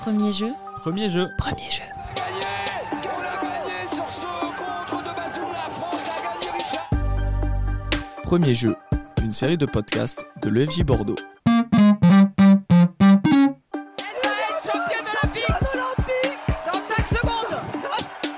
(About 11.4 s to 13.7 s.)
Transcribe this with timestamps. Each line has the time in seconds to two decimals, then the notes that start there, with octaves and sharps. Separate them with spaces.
11.47 A#3
11.73 A#3
11.78 G#3
12.03 F3
12.09 G3
12.39 G3
12.71 F3
13.01 G3
13.25 D#4
13.32 C#4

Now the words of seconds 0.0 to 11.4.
Premier jeu. Premier jeu. Premier jeu. Premier jeu, une série de podcasts de l'EFJ Bordeaux.